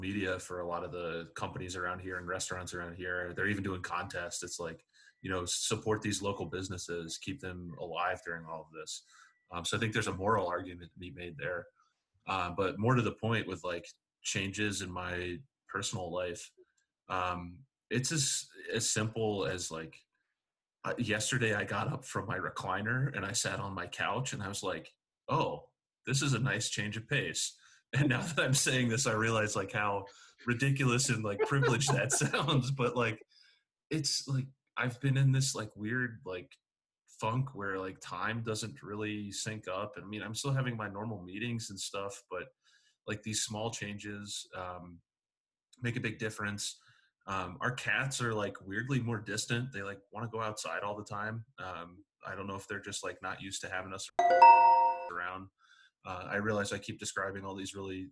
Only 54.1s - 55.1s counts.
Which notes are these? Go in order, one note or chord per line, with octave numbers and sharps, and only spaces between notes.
F5
C5
A#5